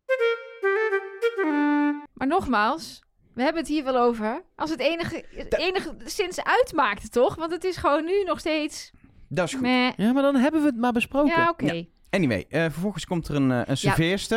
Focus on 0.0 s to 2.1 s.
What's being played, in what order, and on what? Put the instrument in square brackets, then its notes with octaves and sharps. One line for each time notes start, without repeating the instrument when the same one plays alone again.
[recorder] C5
A#4
G4
A4
G4
A#4
G4
D#4
D4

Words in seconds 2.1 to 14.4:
maar nogmaals, we hebben het hier wel over. Als het enige, het enige sinds uitmaakt, toch? Want het is gewoon nu nog steeds... Dat is goed. Meh. Ja, maar dan hebben we het maar besproken. Ja, oké. Anyway, eh, vervolgens komt er een, eh, een serveerster.